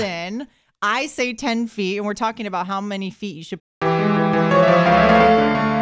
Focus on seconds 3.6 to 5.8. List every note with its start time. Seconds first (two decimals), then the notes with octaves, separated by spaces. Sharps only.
3.81 E3 G4
3.98 G#3
4.16 E3
4.33 E3
4.51 F3 C#5
4.63 E5
4.68 F3
4.74 E5
4.85 C#2 F5
4.97 E5
5.03 A3
5.09 F5
5.20 A3 F5
5.38 D3
5.55 A3